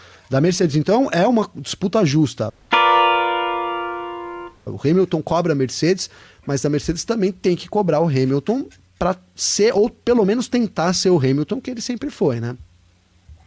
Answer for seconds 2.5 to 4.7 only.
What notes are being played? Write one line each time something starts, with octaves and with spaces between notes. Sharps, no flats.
F4 A#4 B4 D5